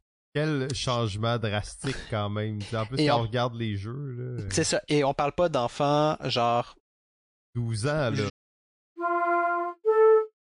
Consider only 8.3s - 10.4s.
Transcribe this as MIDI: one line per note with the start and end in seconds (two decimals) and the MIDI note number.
8.97 9.69 65
9.84 10.19 69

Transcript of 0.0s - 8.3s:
Quel changement drastique quand même. En plus, quand on... regarde les jeux. C'est ça. Et on parle pas d'enfants genre 12 ans, là.